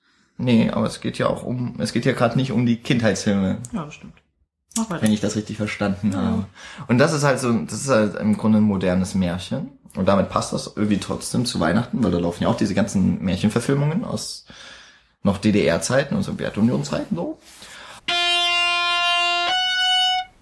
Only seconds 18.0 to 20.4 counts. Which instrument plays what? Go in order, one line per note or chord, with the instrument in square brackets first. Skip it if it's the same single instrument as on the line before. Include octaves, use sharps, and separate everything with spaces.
[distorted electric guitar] F4
F#5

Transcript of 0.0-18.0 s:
Nee, aber es geht ja auch um, es geht ja gerade nicht um die Kindheitsfilme, Ja, das stimmt. Mach weiter. wenn ich das richtig verstanden habe. Und das ist halt so, das ist halt im Grunde ein modernes Märchen. Und damit passt das irgendwie trotzdem zu Weihnachten, weil da laufen ja auch diese ganzen Märchenverfilmungen aus noch DDR-Zeiten und Sowjetunion-Zeiten so.